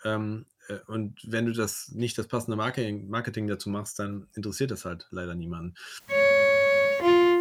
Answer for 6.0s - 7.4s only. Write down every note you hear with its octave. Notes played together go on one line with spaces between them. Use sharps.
C#5
F4